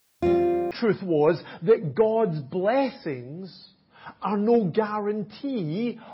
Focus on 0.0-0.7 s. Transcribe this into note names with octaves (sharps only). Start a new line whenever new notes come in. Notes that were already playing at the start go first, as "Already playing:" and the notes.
G3 C4 F4